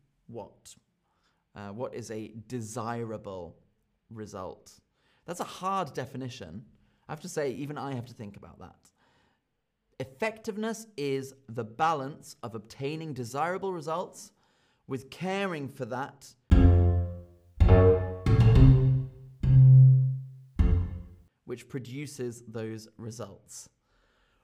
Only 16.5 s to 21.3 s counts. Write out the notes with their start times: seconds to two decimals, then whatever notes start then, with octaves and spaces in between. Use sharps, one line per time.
16.51 F2
17.60 F2
17.68 F#2
18.26 A2
18.40 A2
18.55 C3
19.43 C3
20.59 F2